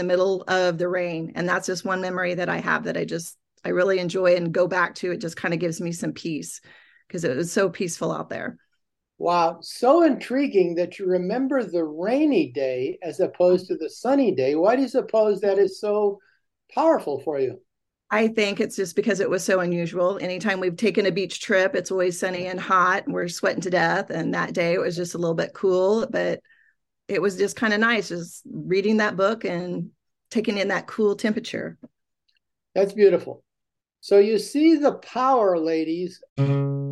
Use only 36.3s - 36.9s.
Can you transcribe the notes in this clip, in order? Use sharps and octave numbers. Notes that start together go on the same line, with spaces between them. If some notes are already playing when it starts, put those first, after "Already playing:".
C#3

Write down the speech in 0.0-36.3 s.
middle of the rain. And that's just one memory that I have that I just I really enjoy and go back to. It just kind of gives me some peace because it was so peaceful out there. Wow, so intriguing that you remember the rainy day as opposed to the sunny day. Why do you suppose that is so powerful for you? I think it's just because it was so unusual. Anytime we've taken a beach trip, it's always sunny and hot and we're sweating to death. And that day it was just a little bit cool, but it was just kind of nice just reading that book and taking in that cool temperature. That's beautiful. So you see the power, ladies,